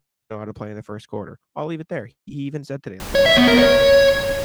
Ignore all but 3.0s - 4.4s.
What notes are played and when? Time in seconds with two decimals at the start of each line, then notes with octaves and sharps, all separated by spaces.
3.15 C#5
3.26 E5
3.37 B3
3.48 A#4
3.58 C#5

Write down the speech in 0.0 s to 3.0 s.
Know how to play in the first quarter. I'll leave it there. He even said today.